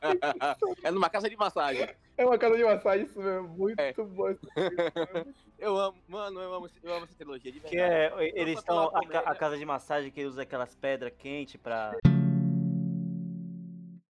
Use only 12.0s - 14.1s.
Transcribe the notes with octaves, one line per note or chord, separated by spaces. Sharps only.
C#3 F3 F#3 A3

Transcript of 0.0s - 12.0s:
é numa casa de massagem. É uma casa de massagem, isso mesmo. Muito É. cena. Eu amo, mano, eu amo, eu amo essa trilogia de Que é, eles estão. A, a casa de massagem que usa aquelas pedras quentes pra.